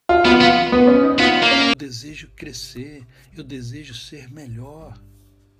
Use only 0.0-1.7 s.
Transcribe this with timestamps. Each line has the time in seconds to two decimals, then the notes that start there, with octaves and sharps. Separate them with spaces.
0.09 F4
0.25 B3 F4
0.41 B3
0.72 B3
0.87 C#4
1.03 D#4
1.19 B3 F4
1.43 A#3
1.51 C#4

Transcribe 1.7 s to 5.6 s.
desejo crescer, eu desejo ser melhor